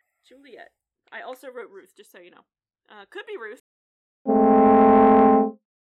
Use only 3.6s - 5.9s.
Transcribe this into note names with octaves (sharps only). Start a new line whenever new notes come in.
G#3 A3 C4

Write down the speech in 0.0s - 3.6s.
Juliet. I also wrote Ruth, just so you know. Uh, could be Ruth.